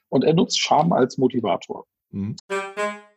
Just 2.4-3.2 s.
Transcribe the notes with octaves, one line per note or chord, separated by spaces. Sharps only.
G3
G#3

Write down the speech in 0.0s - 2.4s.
Und er nutzt Scham als Motivator. Mhm.